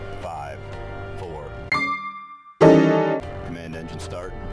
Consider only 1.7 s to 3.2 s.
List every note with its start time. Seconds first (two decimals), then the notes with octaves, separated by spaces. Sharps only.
1.72 D6 C7
2.61 D#3 E3 G3 C#4 A4 D#5